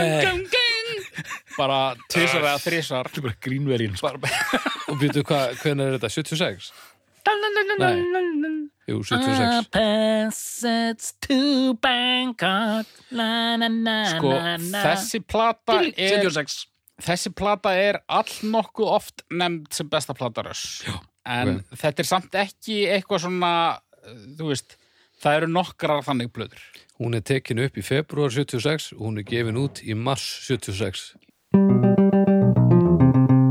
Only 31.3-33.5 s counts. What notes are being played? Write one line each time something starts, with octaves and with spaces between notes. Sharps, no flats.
G3
B2
G3
G3
G3
G3
B1
B1
F3
E2
C3
C3
C3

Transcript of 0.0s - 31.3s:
bara tvisar eða þrisar Þetta er bara grínverjinn sko. og býtu hvað, hvernig er þetta? 76? Nei, jú, 76. Passage to Bangkok na, na, na, sko, þessi plata er 76 þessi plata er all nokkuð oft nefnd sem besta plata Rush en þetta er samt ekki eitthvað svona uh, þú veist, það eru nokkrar þannig blöður Hún er tekin upp í februar 76 og hún er gefin út í mars 76.